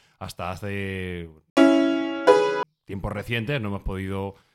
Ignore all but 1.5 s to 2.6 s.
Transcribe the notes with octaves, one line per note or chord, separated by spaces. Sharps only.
C#4 E4
G#4 B4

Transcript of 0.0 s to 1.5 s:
Hasta hace